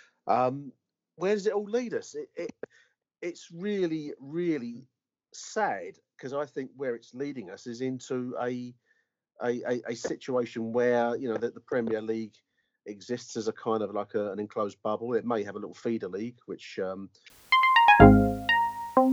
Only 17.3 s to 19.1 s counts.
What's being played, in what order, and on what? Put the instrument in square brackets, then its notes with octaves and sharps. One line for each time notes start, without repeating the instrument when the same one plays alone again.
[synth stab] C6
C6
A#5
G#5
G#1 G#2 G#3 C4 F5
A#5
C4